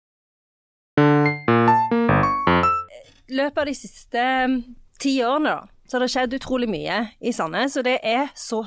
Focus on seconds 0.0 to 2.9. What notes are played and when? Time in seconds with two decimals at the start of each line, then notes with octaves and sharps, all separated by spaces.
0.97 D3
1.26 C7
1.48 A#2
1.68 A5
1.91 A#3
2.08 G1
2.23 C#6
2.47 F2
2.63 E6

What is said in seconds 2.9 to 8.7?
løpet av de siste mm, ti årene, da, så har det skjedd utrolig mye i Sandnes, og det er så